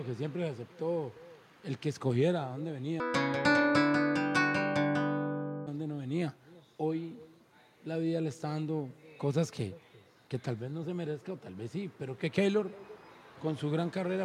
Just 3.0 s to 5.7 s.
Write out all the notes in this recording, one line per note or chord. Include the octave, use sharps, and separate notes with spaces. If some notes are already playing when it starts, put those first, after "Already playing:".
Already playing: B3 E4
C#3 C#4
C#3
D4
C#3
D3 E4
B3
G3
D3 F#4
G3
D3
B3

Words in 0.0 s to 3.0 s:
que siempre aceptó el que escogiera dónde venía,